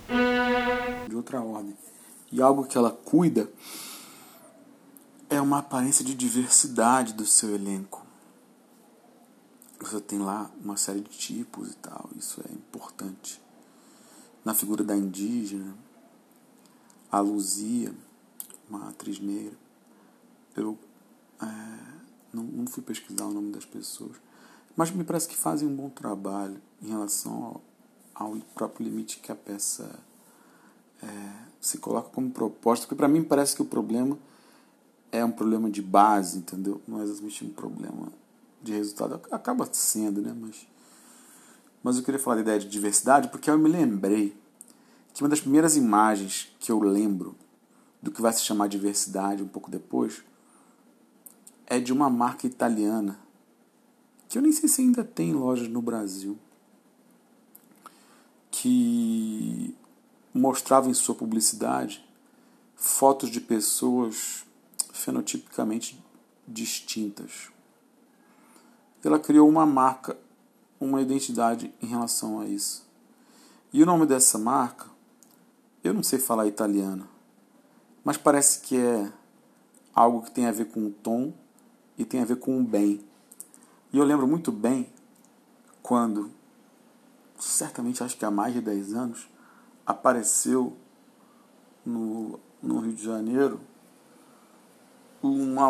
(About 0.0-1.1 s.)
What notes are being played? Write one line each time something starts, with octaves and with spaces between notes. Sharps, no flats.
B3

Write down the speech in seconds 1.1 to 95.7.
de outra ordem. E algo que ela cuida é uma aparência de diversidade do seu elenco. Você tem lá uma série de tipos e tal, isso é importante. Na figura da indígena, a Luzia, uma atriz negra. Eu é, não, não fui pesquisar o nome das pessoas, mas me parece que fazem um bom trabalho em relação ao, ao próprio limite que a peça é, se coloca como proposta. Porque para mim parece que o problema é um problema de base, entendeu? Não é exatamente um problema de resultado. Acaba sendo, né? Mas, mas eu queria falar da ideia de diversidade porque eu me lembrei que uma das primeiras imagens que eu lembro do que vai se chamar diversidade um pouco depois, é de uma marca italiana, que eu nem sei se ainda tem lojas no Brasil, que mostrava em sua publicidade fotos de pessoas fenotipicamente distintas. Ela criou uma marca, uma identidade em relação a isso. E o nome dessa marca, eu não sei falar italiano, mas parece que é algo que tem a ver com o tom e tem a ver com o bem. E eu lembro muito bem quando, certamente acho que há mais de 10 anos, apareceu no, no Rio de Janeiro uma